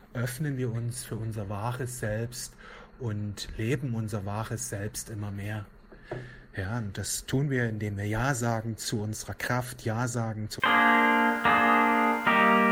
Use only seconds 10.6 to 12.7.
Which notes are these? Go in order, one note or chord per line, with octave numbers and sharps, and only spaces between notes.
A#3 D4 G#4 C5
A#3 D4 G#4 C5
G3 A#3 D#4 G4 A#4